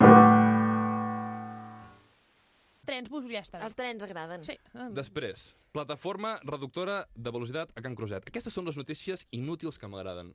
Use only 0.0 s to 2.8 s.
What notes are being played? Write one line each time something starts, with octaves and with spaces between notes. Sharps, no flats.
A2 D3 G3 B4